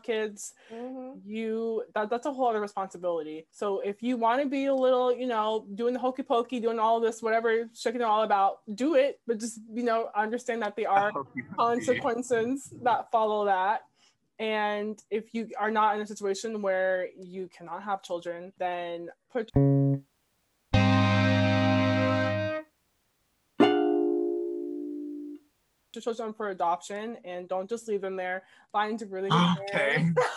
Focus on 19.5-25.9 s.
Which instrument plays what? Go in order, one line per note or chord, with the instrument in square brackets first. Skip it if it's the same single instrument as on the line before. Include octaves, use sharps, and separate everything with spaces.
[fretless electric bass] C#3
[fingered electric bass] G#2 G3 [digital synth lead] C4 [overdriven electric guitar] D#4 C5
[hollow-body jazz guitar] D4 F4 G#4 F5 F#5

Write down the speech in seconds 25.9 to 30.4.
your children for adoption and don't just leave them there. Find a really good Okay.